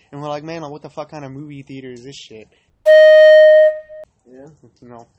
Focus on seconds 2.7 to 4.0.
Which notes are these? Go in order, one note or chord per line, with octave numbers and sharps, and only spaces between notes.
D#5